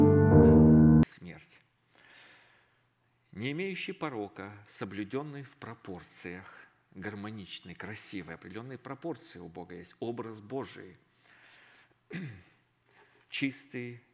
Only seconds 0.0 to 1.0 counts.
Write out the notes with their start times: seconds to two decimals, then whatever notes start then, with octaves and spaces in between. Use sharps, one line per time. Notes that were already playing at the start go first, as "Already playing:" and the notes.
Already playing: G2 D3 A3 D4 A4
0.31 D#2 D#3 A#3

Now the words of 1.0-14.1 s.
смерть. Не имеющий порока, соблюденный в пропорциях, гармоничный, красивый, определенные пропорции у Бога есть, образ Божий, чистый,